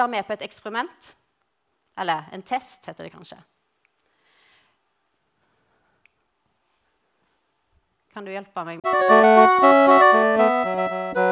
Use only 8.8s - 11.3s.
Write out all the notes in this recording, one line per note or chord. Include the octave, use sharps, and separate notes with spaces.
F#4 E5
D5
C#5
A3 D5
F#5
F#4
C#4 E5
F#4 E5
D5
A3
B3 E5
F#3
E5
F#3
F#3 B4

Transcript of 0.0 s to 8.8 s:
være med på et eksperiment? Eller en test, heter det kanskje. Kan du hjelpe meg